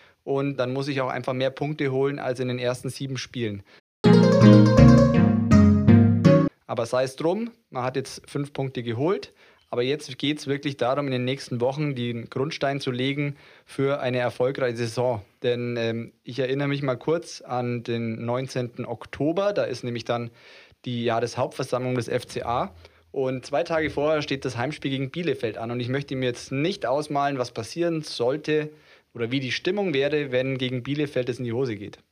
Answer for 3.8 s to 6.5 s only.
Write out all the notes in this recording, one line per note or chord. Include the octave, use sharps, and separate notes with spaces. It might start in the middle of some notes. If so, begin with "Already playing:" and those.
A#2 F3 G#3 G#4
A#4
C5
C#5
A#2 G#3 D#4 C5
A#4
C5
C#2 C3 D#3 A#3 C#5
C5
C#5
G#2 F3 A#3
F#2 C#3 G#3 D#5
G#2 F3 A#3
D#3 F#3 C#4 C#5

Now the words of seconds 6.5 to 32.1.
Aber sei es drum, man hat jetzt fünf Punkte geholt. Aber jetzt geht es wirklich darum, in den nächsten Wochen den Grundstein zu legen für eine erfolgreiche Saison. Denn ähm, ich erinnere mich mal kurz an den 19. Oktober. Da ist nämlich dann die Jahreshauptversammlung des FCA. Und zwei Tage vorher steht das Heimspiel gegen Bielefeld an. Und ich möchte mir jetzt nicht ausmalen, was passieren sollte oder wie die Stimmung wäre, wenn gegen Bielefeld es in die Hose geht.